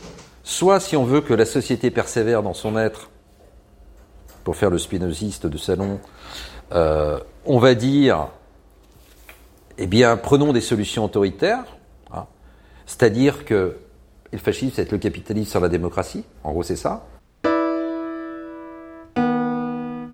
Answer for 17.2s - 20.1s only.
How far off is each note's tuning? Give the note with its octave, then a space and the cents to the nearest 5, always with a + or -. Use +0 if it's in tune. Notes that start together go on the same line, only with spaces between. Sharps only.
E4 -10 B4 -10 D5 +0
D#3 +5 B3 -30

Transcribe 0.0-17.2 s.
Soit, si on veut que la société persévère dans son être, pour faire le spinoziste de salon, euh, on va dire, eh bien, prenons des solutions autoritaires. Hein, C'est-à-dire que le fascisme, c'est le capitalisme sur la démocratie. En gros, c'est ça.